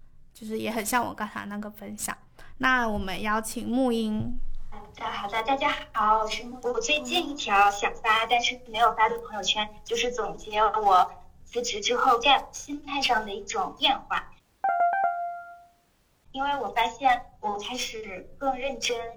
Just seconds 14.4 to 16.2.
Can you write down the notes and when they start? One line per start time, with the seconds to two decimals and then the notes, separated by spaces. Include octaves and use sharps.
14.64 G5
14.69 F5
14.80 F5
14.93 G5
15.04 F5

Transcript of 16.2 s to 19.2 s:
因为我发现我开始更认真，